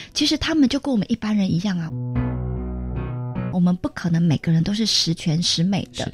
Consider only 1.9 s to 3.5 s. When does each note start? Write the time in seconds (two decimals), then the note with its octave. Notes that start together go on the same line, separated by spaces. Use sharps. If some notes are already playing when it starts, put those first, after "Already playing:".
Already playing: B2
2.15 B1 B3
2.56 B2
2.95 B2 D#3
3.35 B2 F#3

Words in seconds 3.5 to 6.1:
我们不可能每个人都是十全十美的。